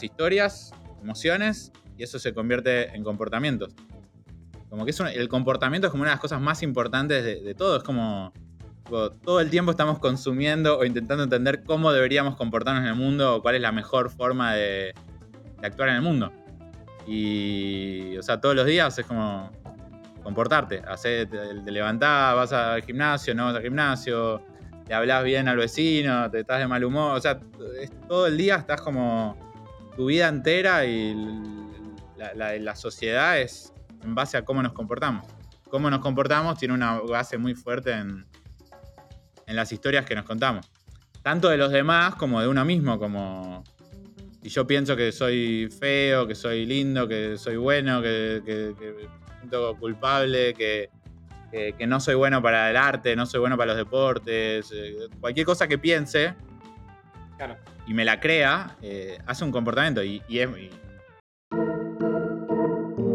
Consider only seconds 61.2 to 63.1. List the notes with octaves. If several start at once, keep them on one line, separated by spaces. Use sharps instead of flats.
E3 A3 E4 A#4
E3 A3 E4 A#4
E3 A3 E4 A#4
A#2 G3 A#3